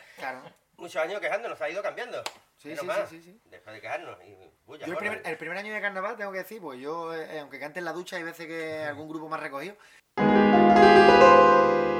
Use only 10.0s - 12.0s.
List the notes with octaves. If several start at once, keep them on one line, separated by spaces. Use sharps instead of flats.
D#3 G#3 B3 G#4
G#4
G4
F4
F4
G#4
G4
G4
B4
C5